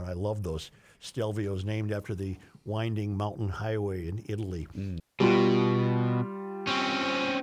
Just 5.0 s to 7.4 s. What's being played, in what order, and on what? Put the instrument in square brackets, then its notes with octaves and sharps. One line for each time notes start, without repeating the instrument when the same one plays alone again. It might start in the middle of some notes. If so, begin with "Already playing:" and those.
[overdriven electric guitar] B2 [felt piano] G3 F4
[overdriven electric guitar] C4 C#4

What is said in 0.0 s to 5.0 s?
I love those Stelvios named after the winding mountain highway in Italy.